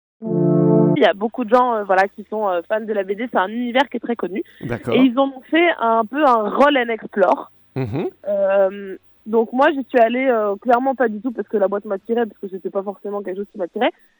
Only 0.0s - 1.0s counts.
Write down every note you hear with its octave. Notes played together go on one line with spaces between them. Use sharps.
D3 F3 A3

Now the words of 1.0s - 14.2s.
Il y a beaucoup de gens euh, voilà, qui sont euh, fans de la BD. C'est un univers qui est très connu. D'accord. Et ils ont fait un peu un roll and explore. Mhm. Euh, donc moi j'y suis allée clairement pas du tout parce que la boîte m'attirait parce que c'était pas forcément quelque chose qui m'attirait.